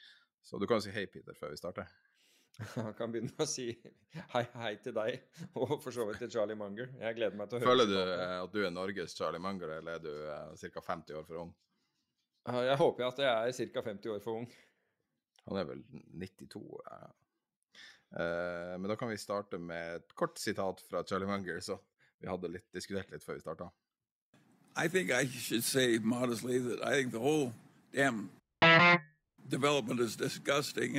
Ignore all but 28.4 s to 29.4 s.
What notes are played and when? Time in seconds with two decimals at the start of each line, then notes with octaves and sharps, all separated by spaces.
28.63 E3
28.80 F3